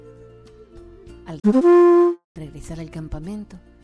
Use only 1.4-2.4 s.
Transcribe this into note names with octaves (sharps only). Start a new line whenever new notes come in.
G#3
C4
F4